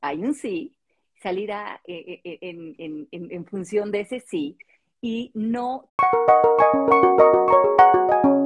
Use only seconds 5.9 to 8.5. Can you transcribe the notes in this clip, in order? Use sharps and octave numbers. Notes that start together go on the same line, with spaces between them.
F#5 C#6
A#4
D#5 F#5 C#6
A#4
D#5 G#5 C#6
C#4
A#4 F#5 C#6
F#4
A#4 D#5 A#5 C#6
F#4
C#5 A#5 C#6
G#4
F#5 A#5 C#6
F#4
D#5 G#5
C#4